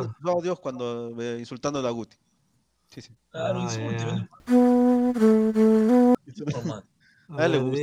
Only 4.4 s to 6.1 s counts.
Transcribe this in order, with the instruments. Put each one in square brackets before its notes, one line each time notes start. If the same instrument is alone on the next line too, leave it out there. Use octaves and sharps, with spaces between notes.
[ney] B3
B3
A3
A3
B3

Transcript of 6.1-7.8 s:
ven, normal. A A él le ver, gusta.